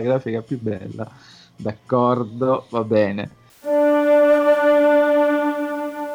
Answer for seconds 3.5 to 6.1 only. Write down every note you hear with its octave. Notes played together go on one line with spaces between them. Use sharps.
D4 D5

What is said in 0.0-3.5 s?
grafica più bella, d'accordo, va bene.